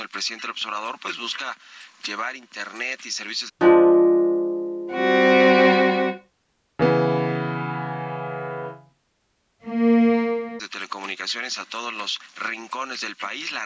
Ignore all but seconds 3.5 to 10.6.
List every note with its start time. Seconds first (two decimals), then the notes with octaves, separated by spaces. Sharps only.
3.61 F3 G#3 D4
4.93 G3 C4 F#4
6.79 C#3 E3 B3
9.63 A#3